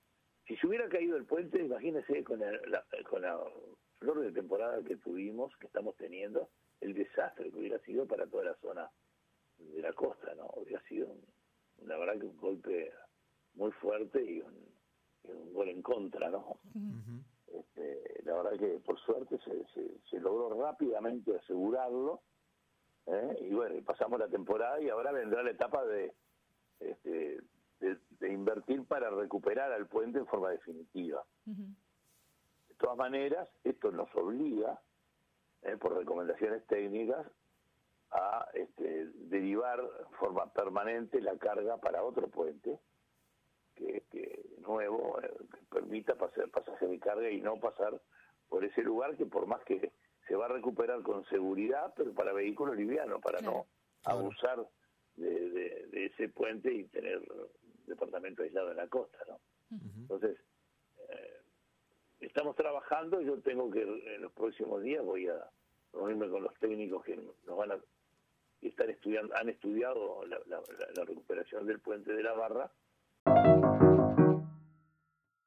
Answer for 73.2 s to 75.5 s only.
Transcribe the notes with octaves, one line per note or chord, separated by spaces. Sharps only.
G#1 E5
F5
F#2 D#3 F#3 E5
G#1
F#2 D#3 F#3
G#1
D#3 F#3